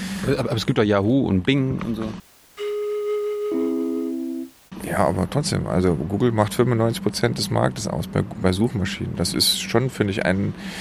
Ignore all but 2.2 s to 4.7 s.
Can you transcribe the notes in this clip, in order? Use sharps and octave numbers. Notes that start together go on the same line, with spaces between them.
G#4
C4 E4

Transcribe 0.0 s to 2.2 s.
Aber, aber es gibt doch Yahoo und Bing und so.